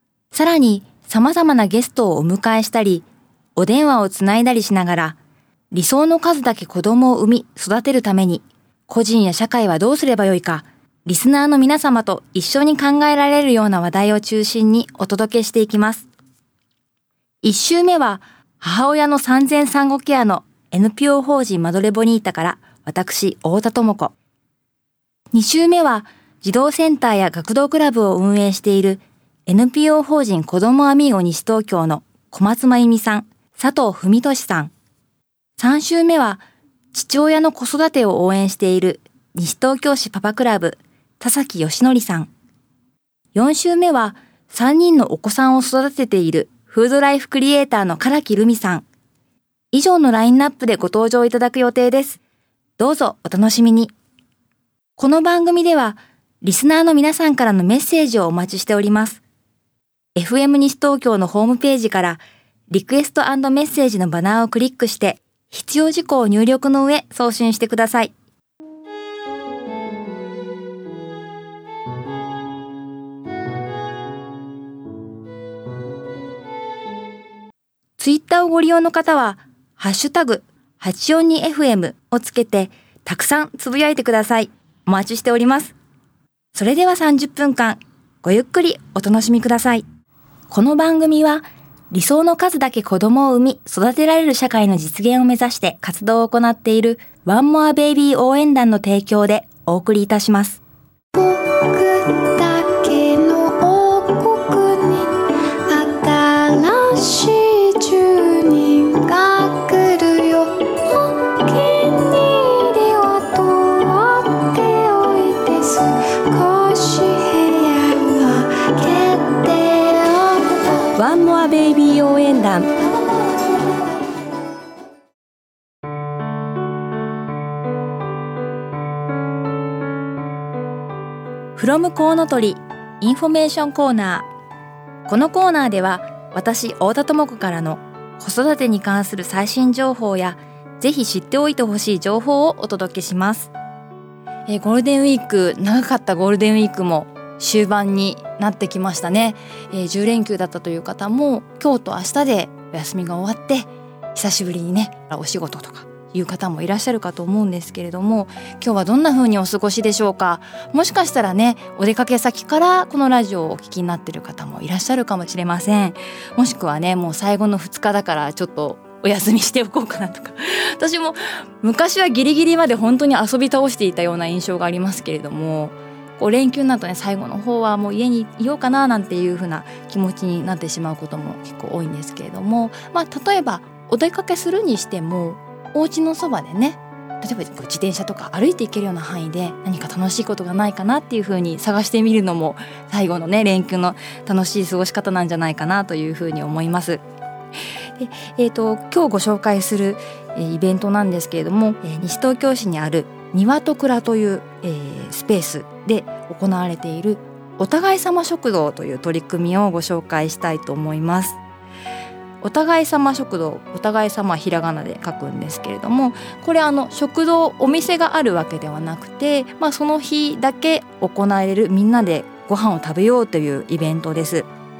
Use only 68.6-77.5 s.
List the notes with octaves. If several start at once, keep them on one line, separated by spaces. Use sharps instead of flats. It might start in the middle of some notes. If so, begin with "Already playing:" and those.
Already playing: D#4
G#4
C#4
B3
A3 A4
G#3
F#3 B4
E3 G#4
A4
B2
C#3 G#4
C#3
A2 F#4
B2
G#4
C#3
A2
B4
B2 B4
C#3
B3 B4
C#4
B3
A4
G#3